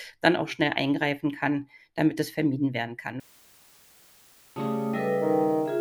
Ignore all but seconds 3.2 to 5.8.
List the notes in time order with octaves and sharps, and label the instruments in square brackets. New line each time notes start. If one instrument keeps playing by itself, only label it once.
[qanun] C#3 G3 C#6 [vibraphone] A3 D#6
[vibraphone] G3 A4 B4 [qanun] D#5 E5
[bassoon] D#3
[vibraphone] F4 G#4 E5